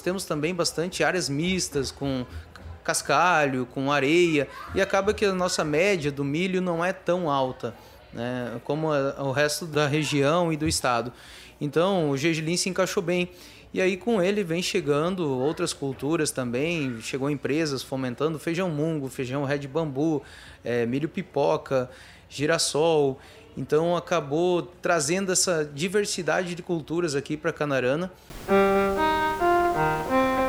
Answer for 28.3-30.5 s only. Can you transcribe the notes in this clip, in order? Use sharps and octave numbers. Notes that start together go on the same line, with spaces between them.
G3
D#4
F4
D#3
C4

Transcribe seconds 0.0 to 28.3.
temos também bastante áreas mistas com cascalho, com areia, e acaba que a nossa média do milho não é tão alta né, como o resto da região e do estado. Então o gergelim se encaixou bem. E aí com ele vem chegando outras culturas também, chegou empresas fomentando feijão mungo, feijão red bambu, é, milho pipoca, girassol. Então acabou trazendo essa diversidade de culturas aqui para Canarana